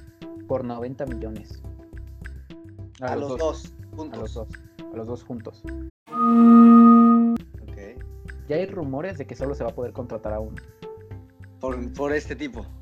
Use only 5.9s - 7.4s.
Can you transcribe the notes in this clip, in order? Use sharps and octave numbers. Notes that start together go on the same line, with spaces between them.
A#3 D#6